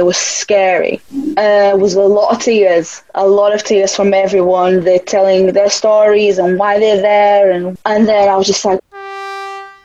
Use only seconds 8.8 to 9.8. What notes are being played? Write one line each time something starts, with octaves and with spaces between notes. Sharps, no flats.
G4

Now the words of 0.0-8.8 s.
It was scary. Uh, it was a lot of tears, a lot of tears from everyone. They're telling their stories and why they're there, and and then I was just like,